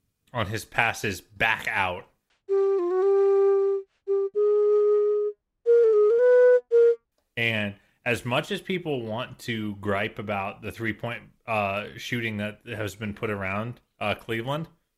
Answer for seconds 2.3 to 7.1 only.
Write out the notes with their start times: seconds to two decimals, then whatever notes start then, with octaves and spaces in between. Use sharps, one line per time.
2.49 G4
2.79 F4
2.91 F#4
3.02 G4
4.08 G4
4.35 G#4
5.66 A#4
5.84 A4
5.93 G#4
6.10 A#4
6.19 B4
6.72 A#4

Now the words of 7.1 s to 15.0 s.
And as much as people want to gripe about the three point uh, shooting that has been put around uh, Cleveland,